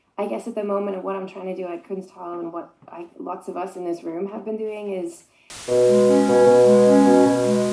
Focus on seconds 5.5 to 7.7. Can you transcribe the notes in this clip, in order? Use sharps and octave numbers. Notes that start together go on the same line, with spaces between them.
B2
G#3
C#4
B2
B2
G#3
C#4
B2
B2
G#3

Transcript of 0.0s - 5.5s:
I guess at the moment of what I'm trying to do at Kunsthal and what I, lots of us in this room have been doing is